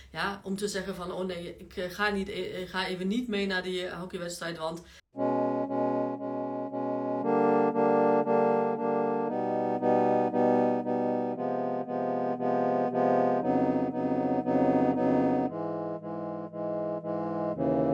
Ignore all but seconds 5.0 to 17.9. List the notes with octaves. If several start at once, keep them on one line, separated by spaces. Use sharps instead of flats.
B2 G#3 C#4
B2 G#3 C#4
B2 G#3 C#4
B2 G#3 C#4
D3 G3 A#3 D4
D3 G3 A#3 D4
D3 G3 A#3 D4
D3 G3 A#3 D4
B2 G3 B3 D#4
B2 G3 B3 D#4
B2 G3 B3 D#4
B2 G3 B3 D#4
C3 F3 G#3 B3
C3 F3 G#3 B3
C3 F3 G#3 B3
C3 F3 G#3 B3
F2 C#3 F#3 B3 D#4
F2 C#3 F#3 B3 D#4
F2 C#3 F#3 B3 D#4
F2 C#3 F#3 B3 D#4
G#2 E3 G#3
G#2 E3 G#3
G#2 E3 G#3
G#2 E3 G#3
D#2 C#3 E3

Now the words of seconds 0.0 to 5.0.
Ja? Om te zeggen van oh nee, ik ga, niet, ik ga even niet mee naar die hockeywedstrijd, want